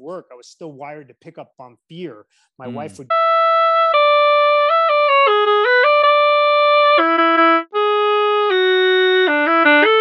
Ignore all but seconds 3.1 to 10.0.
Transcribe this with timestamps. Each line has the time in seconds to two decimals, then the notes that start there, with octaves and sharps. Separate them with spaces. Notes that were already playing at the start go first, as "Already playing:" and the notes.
Already playing: E5
3.94 D5
4.70 E5
4.90 D5
5.09 C#5
5.28 G#4
5.46 G#4
5.65 B4
5.84 D5
6.03 D5
6.99 E4
7.18 E4
7.37 E4
7.75 G#4
8.50 F#4
9.28 D4
9.47 E4
9.65 D4
9.85 A4